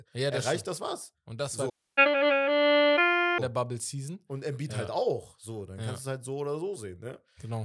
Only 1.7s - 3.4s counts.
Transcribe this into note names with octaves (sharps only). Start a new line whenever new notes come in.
C#4
D4
C#4
D4
C#4
D4
F4